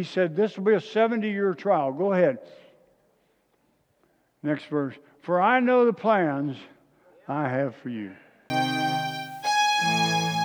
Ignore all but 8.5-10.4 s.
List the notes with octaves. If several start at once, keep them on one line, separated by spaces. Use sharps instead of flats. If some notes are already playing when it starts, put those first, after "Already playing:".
Already playing: C3 D#3 G5
G#5
A2 E3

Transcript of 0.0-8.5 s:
said, This will be a 70 year trial. Go ahead. Next verse. For I know the plans I have for you.